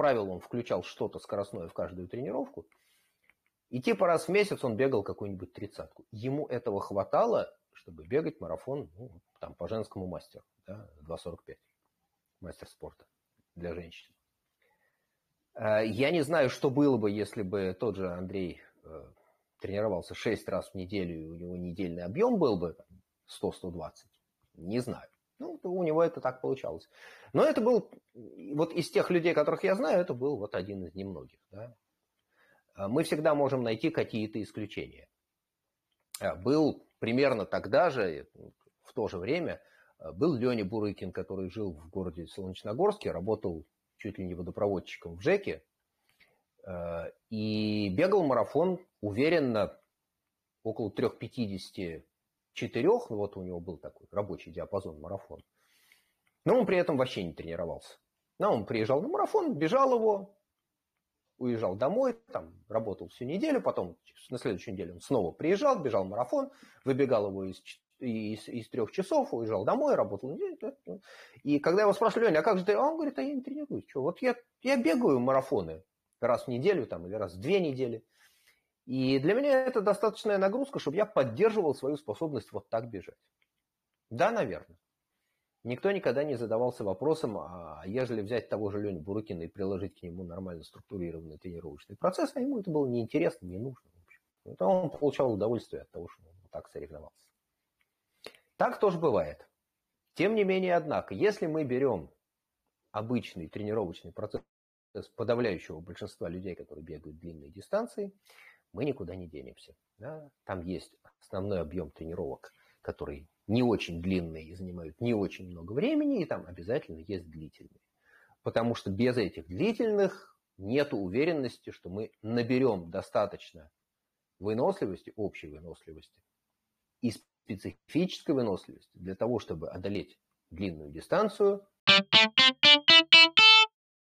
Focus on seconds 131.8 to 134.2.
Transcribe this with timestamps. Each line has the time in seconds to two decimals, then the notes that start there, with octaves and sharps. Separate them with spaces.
131.89 G3
132.14 A3
132.39 C4
132.65 D4
132.90 E4
133.14 E4
133.39 A4